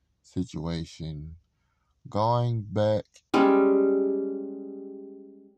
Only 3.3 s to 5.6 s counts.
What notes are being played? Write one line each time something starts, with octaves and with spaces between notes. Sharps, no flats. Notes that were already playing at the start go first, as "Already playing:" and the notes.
G3 G#3 C#4 A4